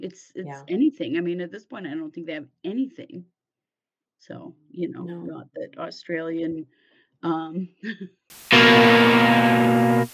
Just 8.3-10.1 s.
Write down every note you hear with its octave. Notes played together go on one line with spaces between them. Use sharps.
B2 A#3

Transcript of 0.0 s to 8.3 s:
It's it's Yeah. anything. I mean, at this point, I don't think they have anything. So you know, No. not that Australian um,